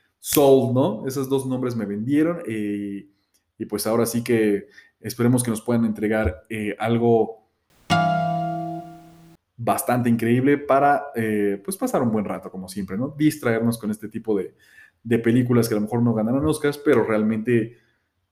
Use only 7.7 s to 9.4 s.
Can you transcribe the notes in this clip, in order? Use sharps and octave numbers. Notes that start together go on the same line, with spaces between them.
E3 F5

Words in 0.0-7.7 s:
Soul, ¿no? Esos dos nombres me vendieron y, y pues ahora sí que esperemos que nos puedan entregar eh, algo